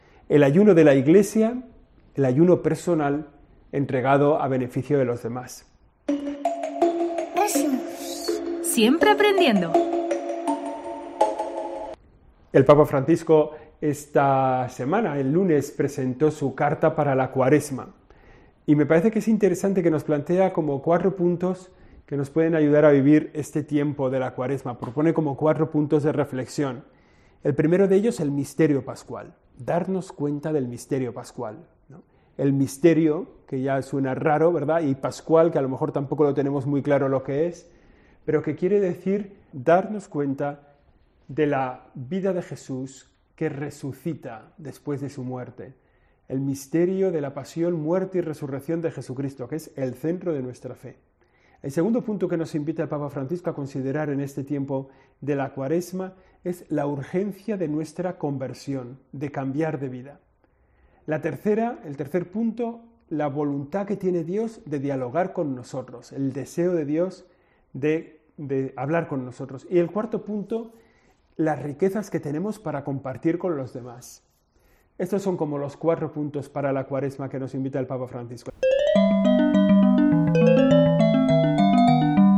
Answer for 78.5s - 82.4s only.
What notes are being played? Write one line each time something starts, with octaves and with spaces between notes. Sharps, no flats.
C5
C#5
D5
D#5
G3 E5
G3
B3 D#5
D4
G3 D#5
G3
B3
D4
E3
E3
B4
A3
C5
C4 C#5
E3 D5
E3
A3 E5
C4
D#3 E5
D4
G3 F5
B3 F5
D#3 F#5
D4
G3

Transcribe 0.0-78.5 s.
el ayuno de la iglesia, el ayuno personal entregado a beneficio de los demás. Siempre aprendiendo. El Papa Francisco esta semana, el lunes, presentó su carta para la cuaresma. Y me parece que es interesante que nos plantea como cuatro puntos que nos pueden ayudar a vivir este tiempo de la cuaresma. Propone como cuatro puntos de reflexión. El primero de ellos, el misterio pascual, darnos cuenta del misterio pascual. El misterio, que ya suena raro, ¿verdad? Y pascual, que a lo mejor tampoco lo tenemos muy claro lo que es, pero que quiere decir darnos cuenta de la vida de Jesús que resucita después de su muerte. El misterio de la pasión, muerte y resurrección de Jesucristo, que es el centro de nuestra fe. El segundo punto que nos invita el Papa Francisco a considerar en este tiempo de la cuaresma es la urgencia de nuestra conversión, de cambiar de vida. La tercera, el tercer punto, la voluntad que tiene Dios de dialogar con nosotros, el deseo de Dios de, de hablar con nosotros. Y el cuarto punto, las riquezas que tenemos para compartir con los demás. Estos son como los cuatro puntos para la cuaresma que nos invita el Papa Francisco.